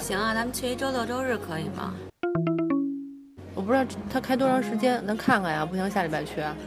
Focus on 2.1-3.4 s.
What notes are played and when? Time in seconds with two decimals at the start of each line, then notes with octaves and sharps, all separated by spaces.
2.23 F4
2.35 E3
2.47 E4
2.59 E4
2.70 C#4